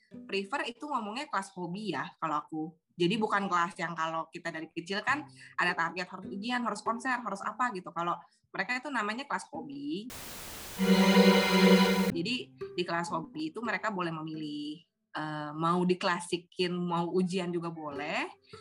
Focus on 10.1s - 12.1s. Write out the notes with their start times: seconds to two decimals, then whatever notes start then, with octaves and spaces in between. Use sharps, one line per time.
10.75 F#3 G3 A#4 B4 B5 C7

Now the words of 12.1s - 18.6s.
Jadi di kelas hobi itu mereka boleh memilih eh, mau diklasikin, mau ujian juga boleh,